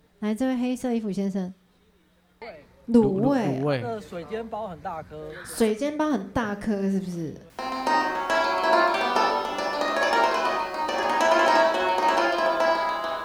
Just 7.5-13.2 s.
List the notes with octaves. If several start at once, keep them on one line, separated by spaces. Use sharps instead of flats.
C4
C4
D#3 D#4
F#3
C#4
C#4 E4
F#3
F#3
E4
G3 F4
G3
G4
B3
G3 A4
G3
D4
E3 D5
D4
D#5
A3
C#5
E3 D5
A#4
E3
C5
A3 B4
F#3 D#5
F#3
D#4
F#3 D5
G#4
B3
D#4
B3 E4
F#3 F4
E4
C#4 D#4
E4
A3
F#3 F#4
F#3
D#4
F#3
E4
F3 F4
F3
E4
F3
G#3 E4
G#3
G#3
E3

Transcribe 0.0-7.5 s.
来，这位黑色衣服先生，卤卤味。卤，味，那水煎包很大颗，水煎包很大颗，是不是？